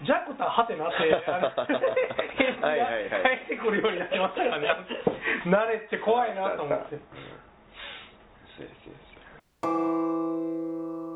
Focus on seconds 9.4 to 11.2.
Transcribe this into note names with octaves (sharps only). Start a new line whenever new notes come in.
E3 C5 D6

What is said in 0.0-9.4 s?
ジャクタはてなって、返ってくるようになってましたからね、慣れって怖いなと思って、そうやそうや